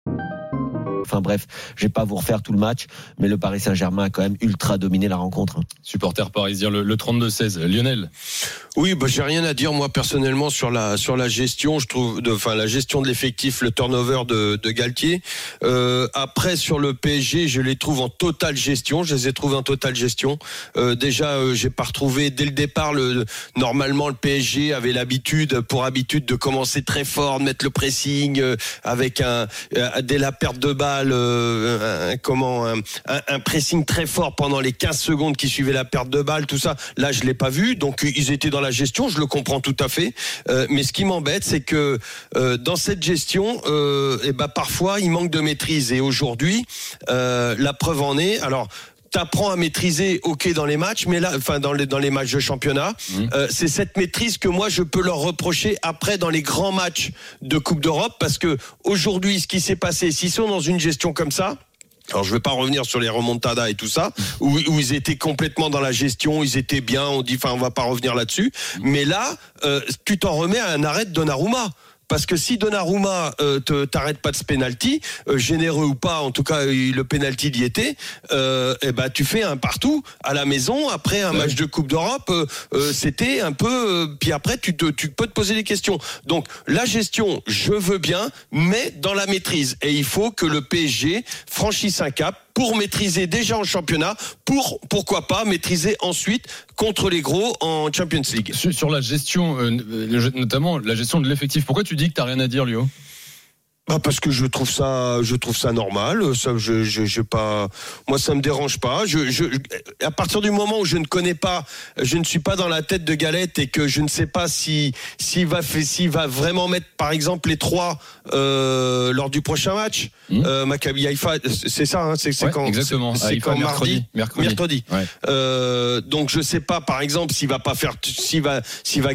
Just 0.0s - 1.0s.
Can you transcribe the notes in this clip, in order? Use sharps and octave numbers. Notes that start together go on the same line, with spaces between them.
F#2 C3 E3 A#3 D#4
G5 G6
D#5
C#2 C#3 A#3 C4 C6
A#2 E3 D#4
G#2 D4 G4 B4 C#6